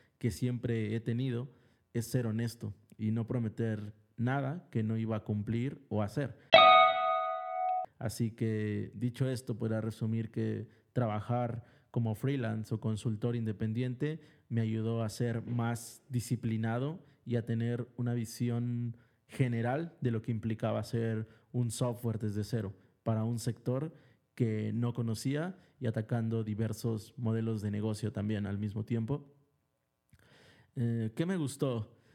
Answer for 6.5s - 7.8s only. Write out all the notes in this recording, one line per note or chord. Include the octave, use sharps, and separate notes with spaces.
E5 F#5 D#6